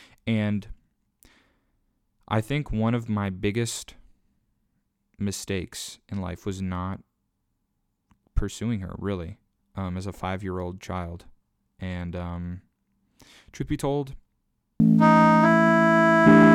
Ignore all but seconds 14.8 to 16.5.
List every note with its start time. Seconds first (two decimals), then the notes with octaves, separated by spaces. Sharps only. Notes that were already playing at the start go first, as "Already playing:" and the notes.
Already playing: E3 A3 C#4
15.00 D#4
15.43 E4
16.26 E3 A3 D4 G4